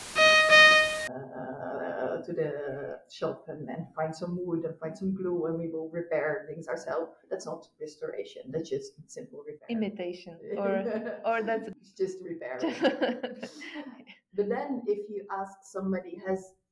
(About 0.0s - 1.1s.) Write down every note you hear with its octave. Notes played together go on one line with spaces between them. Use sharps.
D#5
D#5